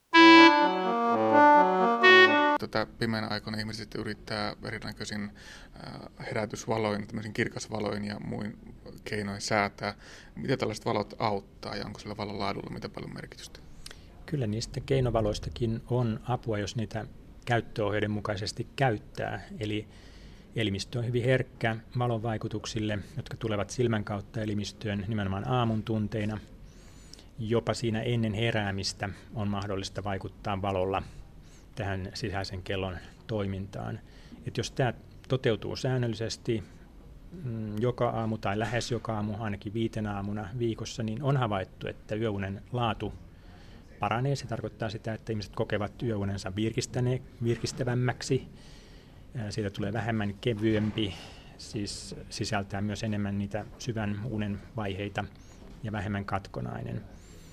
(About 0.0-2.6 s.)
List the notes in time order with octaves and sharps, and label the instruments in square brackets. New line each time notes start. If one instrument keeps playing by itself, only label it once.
[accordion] A2 [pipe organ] E4
[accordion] D4
F#3
A#3
A2
D4
F#3
A#3
[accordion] A2 [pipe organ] F#4
[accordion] D4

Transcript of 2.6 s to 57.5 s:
tätä pimeänä aikoina ihmiset yrittää erinäköisin äh, herätysvaloin, tämmöisin kirkasvaloin ja muin keinoin säätää. Miten tällaiset valot auttaa ja onko sillä valon laadulla mitä paljon merkitystä? Kyllä niistä keinovaloistakin on apua, jos niitä käyttöohjeiden mukaisesti käyttää. Eli elimistö on hyvin herkkä valon vaikutuksille, jotka tulevat silmän kautta elimistöön nimenomaan aamun tunteina. Jopa siinä ennen heräämistä on mahdollista vaikuttaa valolla tähän sisäisen kellon toimintaan. Et jos tämä toteutuu säännöllisesti mm, joka aamu tai lähes joka aamu, ainakin viitenä aamuna viikossa, niin on havaittu, että yöunen laatu paranee. Se tarkoittaa sitä, että ihmiset kokevat yöunensa virkistävämmäksi. Siitä tulee vähemmän kevyempi, siis sisältää myös enemmän niitä syvän unen vaiheita ja vähemmän katkonainen.